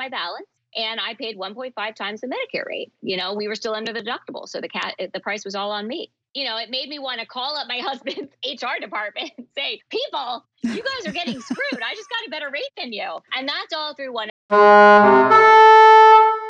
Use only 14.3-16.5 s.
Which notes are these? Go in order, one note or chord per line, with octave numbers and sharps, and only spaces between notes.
G#3
C3
A4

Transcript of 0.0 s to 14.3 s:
my balance and I paid 1.5 times the Medicare rate. You know, we were still under the deductible, so the cat the price was all on me you know, it made me want to call up my husband's HR department and say, people, you guys are getting screwed. I just got a better rate than you. And that's all through one